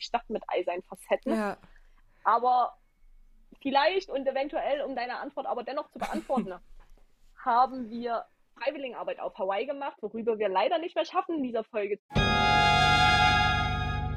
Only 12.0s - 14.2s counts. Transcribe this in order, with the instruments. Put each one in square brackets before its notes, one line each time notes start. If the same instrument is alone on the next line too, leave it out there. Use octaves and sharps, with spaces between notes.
[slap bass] D1 G1 G3 [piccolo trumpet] F5 [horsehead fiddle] F#5 G#5 [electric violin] D#6 G#6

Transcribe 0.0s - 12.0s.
Stadt mit all seinen Facetten. Ja. Aber vielleicht und eventuell, um deine Antwort aber dennoch zu beantworten, haben wir Freiwilligenarbeit auf Hawaii gemacht, worüber wir leider nicht mehr schaffen, in dieser Folge